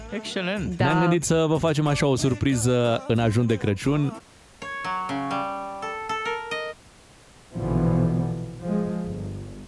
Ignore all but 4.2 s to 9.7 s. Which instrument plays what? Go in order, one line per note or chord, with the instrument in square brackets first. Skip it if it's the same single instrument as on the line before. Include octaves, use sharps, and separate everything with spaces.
[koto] C#5
F#3
C#3
G3
A4
A4
A#4
D#5
[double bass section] A#1 B2 D3 E3 F3 B3
F3 G#3
G1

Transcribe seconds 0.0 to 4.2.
Excelent! Da. Ne-am gândit să vă facem așa o surpriză în ajun de Crăciun.